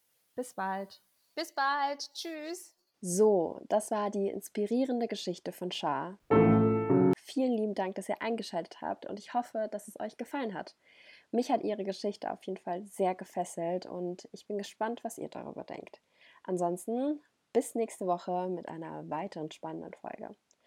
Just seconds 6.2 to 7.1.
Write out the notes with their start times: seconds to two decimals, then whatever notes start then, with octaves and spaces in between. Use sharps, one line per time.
6.30 A1 A2 F3 A3 A4
6.89 C#3 F#3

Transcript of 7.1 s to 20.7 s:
Vielen lieben Dank, dass ihr eingeschaltet habt und ich hoffe, dass es euch gefallen hat. Mich hat ihre Geschichte auf jeden Fall sehr gefesselt und ich bin gespannt, was ihr darüber denkt. Ansonsten bis nächste Woche mit einer weiteren spannenden Folge.